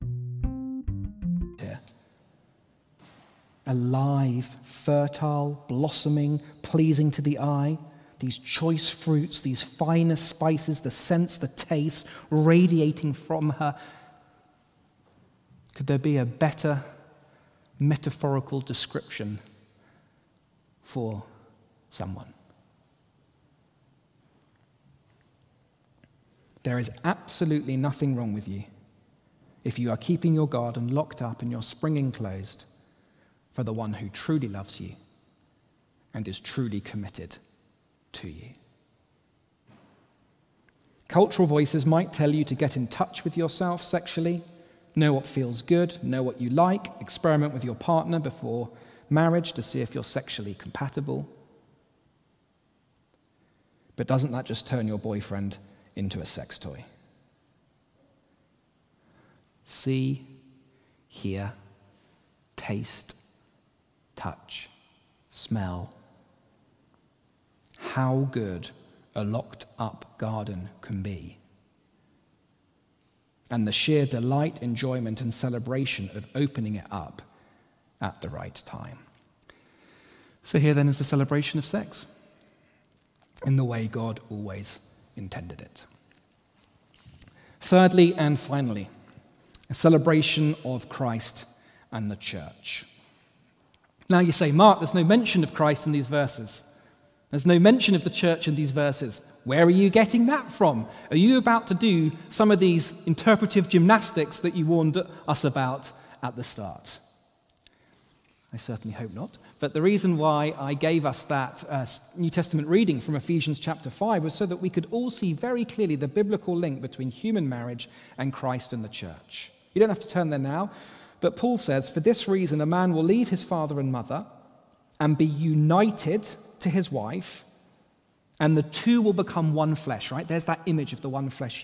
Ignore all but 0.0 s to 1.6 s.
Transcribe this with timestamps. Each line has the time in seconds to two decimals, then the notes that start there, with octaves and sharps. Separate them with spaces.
0.01 B2
0.44 C4
0.88 G2
1.04 G#3
1.22 F3
1.41 F4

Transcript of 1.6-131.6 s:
here alive, fertile, blossoming, pleasing to the eye. These choice fruits, these finest spices, the scents, the taste radiating from her could there be a better metaphorical description for someone? There is absolutely nothing wrong with you if you are keeping your garden locked up and your spring enclosed for the one who truly loves you and is truly committed to you. Cultural voices might tell you to get in touch with yourself sexually, Know what feels good, know what you like, experiment with your partner before marriage to see if you're sexually compatible. But doesn't that just turn your boyfriend into a sex toy? See, hear, taste, touch, smell. How good a locked up garden can be and the sheer delight, enjoyment, and celebration of opening it up at the right time. So, here then is the celebration of sex in the way God always intended it. Thirdly and finally, a celebration of Christ and the church. Now you say, Mark, there's no mention of Christ in these verses. There's no mention of the church in these verses. Where are you getting that from? Are you about to do some of these interpretive gymnastics that you warned us about at the start? I certainly hope not. But the reason why I gave us that uh, New Testament reading from Ephesians chapter 5 was so that we could all see very clearly the biblical link between human marriage and Christ and the church. You don't have to turn there now, but Paul says, For this reason, a man will leave his father and mother and be united to his wife, and the two will become one flesh, right? There's that image of the one flesh